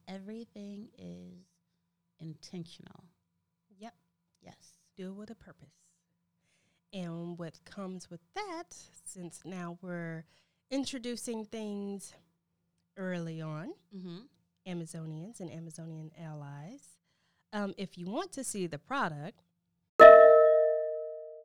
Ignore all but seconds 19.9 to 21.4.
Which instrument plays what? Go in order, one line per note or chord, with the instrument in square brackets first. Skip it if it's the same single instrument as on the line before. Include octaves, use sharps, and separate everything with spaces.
[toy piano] A#4 D#5 E5